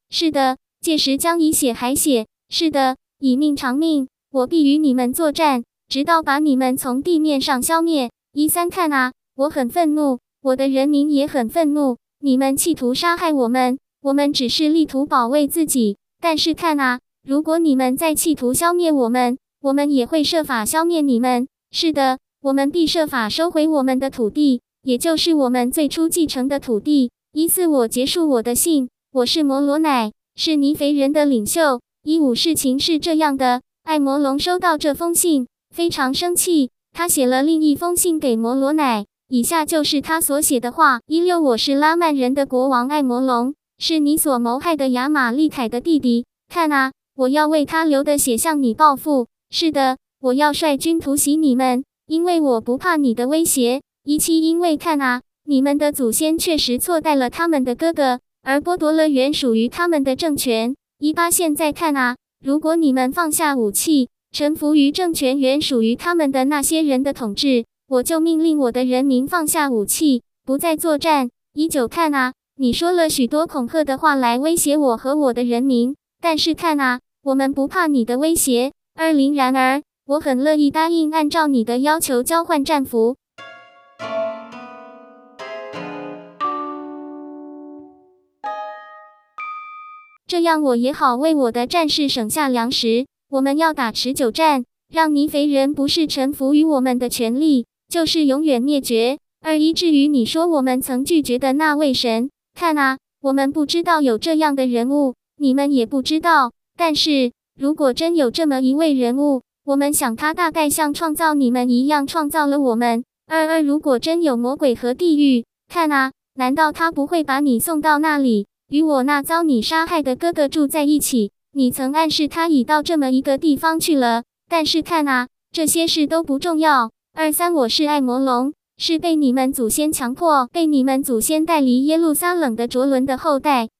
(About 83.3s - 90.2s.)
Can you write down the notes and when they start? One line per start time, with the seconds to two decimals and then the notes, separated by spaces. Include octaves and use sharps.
83.38 C#5 F5
83.99 A3 A#3 C#4 F4 D5 E5
84.52 B3
85.39 G4 G#4 C5 E5 A#5 B5
85.73 D3 F3 G#3 B3
86.41 D4 F#4 D6
88.44 D#5 G#5
89.38 D#6 D7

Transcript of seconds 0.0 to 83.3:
是的，届时将以血海血。是的，以命偿命。我必与你们作战，直到把你们从地面上消灭。一三看啊，我很愤怒，我的人民也很愤怒。你们企图杀害我们，我们只是力图保卫自己。但是看啊，如果你们再企图消灭我们，我们也会设法消灭你们。是的，我们必设法收回我们的土地，也就是我们最初继承的土地。一四，我结束我的信。我是摩罗乃，是尼肥人的领袖。一五，事情是这样的。艾摩龙收到这封信，非常生气。他写了另一封信给摩罗乃，以下就是他所写的话：一六，我是拉曼人的国王艾摩龙，是你所谋害的亚玛利凯的弟弟。看啊，我要为他流的血向你报复。是的，我要率军突袭你们，因为我不怕你的威胁。一七，因为看啊。你们的祖先确实错待了他们的哥哥，而剥夺了原属于他们的政权。一八，现在看啊，如果你们放下武器，臣服于政权原属于他们的那些人的统治，我就命令我的人民放下武器，不再作战。一九，看啊，你说了许多恐吓的话来威胁我和我的人民，但是看啊，我们不怕你的威胁。二零，然而，我很乐意答应按照你的要求交换战俘。